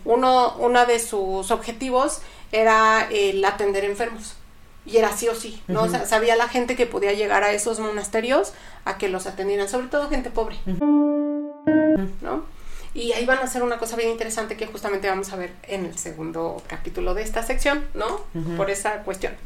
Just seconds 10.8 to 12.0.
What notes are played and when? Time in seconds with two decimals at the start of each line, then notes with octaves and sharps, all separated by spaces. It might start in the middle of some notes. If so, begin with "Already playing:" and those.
Already playing: D4
11.67 D#4